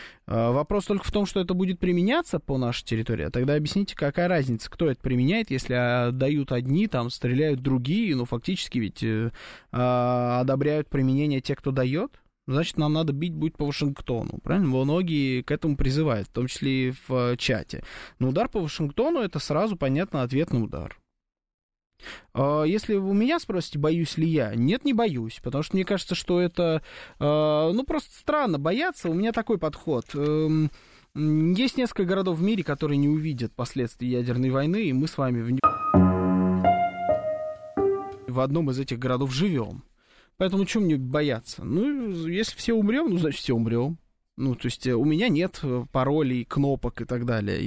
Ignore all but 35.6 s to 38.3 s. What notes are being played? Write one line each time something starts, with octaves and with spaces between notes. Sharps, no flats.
D#6
F#2
F5
D#5
G4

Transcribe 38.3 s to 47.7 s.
в одном из этих городов живем. Поэтому чем мне бояться? Ну, если все умрем, ну, значит, все умрем. Ну, то есть э, у меня нет э, паролей, кнопок и так далее.